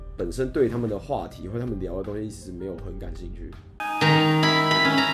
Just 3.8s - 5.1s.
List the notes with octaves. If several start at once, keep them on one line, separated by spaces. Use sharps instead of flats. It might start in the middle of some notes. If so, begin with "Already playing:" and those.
Already playing: D#4 G#5
D#3 A#5
E4 B5
B5
C#4
A#5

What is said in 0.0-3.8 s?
本身对他们的话题或他们聊的东西其实没有很感兴趣，